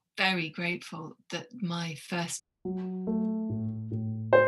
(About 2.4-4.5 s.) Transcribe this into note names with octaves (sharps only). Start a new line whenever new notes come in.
F#3
A3
A2
A2
C5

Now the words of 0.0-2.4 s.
very grateful that my first